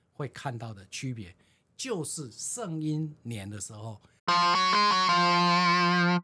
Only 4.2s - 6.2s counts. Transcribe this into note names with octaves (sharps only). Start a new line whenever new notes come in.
F3
F#3
G#3
F#3
F3